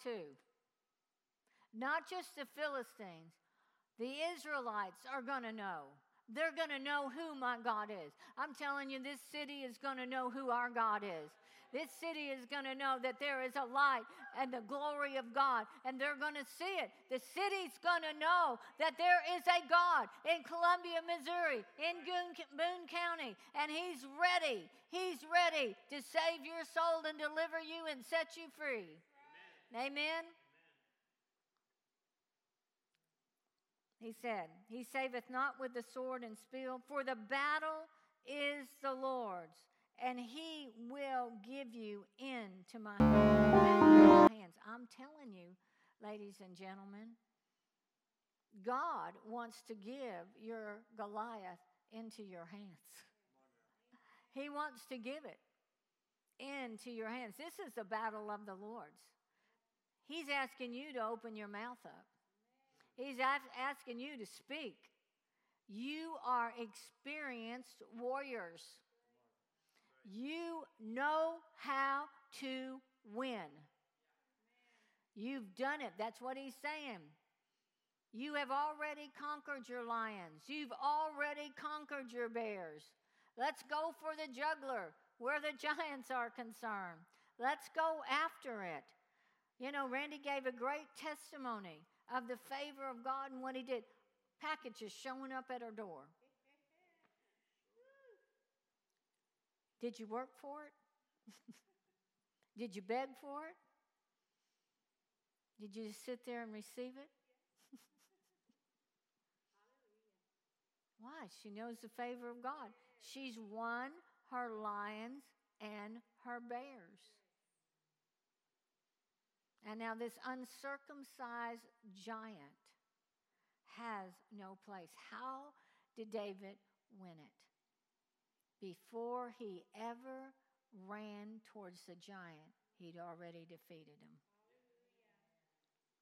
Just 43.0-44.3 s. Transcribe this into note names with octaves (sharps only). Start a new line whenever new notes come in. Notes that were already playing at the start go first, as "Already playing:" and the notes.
Already playing: D2
G#3
F4 G4
D#4
G3
D#4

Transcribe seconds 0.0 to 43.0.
too, not just the Philistines, the Israelites are going to know they're going to know who my God is. I'm telling you, this city is going to know who our God is. This city is going to know that there is a light and the glory of God, and they're going to see it. The city's going to know that there is a God in Columbia, Missouri, in Boone County, and He's ready. He's ready to save your soul and deliver you and set you free. Amen. Amen. He said, He saveth not with the sword and spear, for the battle is the Lord's, and he will give you into my